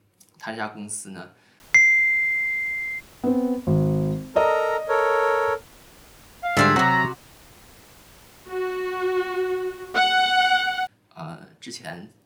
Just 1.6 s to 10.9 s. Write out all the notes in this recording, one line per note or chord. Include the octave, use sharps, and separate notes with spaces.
C7
B3 C4
G#1
A4 A#4 D5 D#5 A#5 D#6
A4 A#4 C#5
F5
G#2 D3 F3 G3 D4 E5 G#5
C3 F#3 C4 F#4 F#5 A#5
F#4
F#5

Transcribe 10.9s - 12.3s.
呃之前